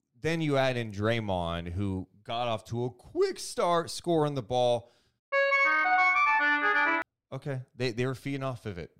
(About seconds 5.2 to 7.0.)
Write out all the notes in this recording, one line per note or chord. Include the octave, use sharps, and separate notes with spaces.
C#5
C#6
D#4
F#5
C#6
D6
A5
D4
G#4
D4
E4